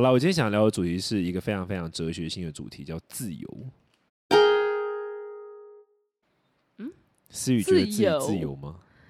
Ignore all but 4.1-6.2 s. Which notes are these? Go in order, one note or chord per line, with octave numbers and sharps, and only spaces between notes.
G#4 A#4 G5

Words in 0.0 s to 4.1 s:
了，我今天想聊的主题是一个非常非常哲学性的主题，叫自由。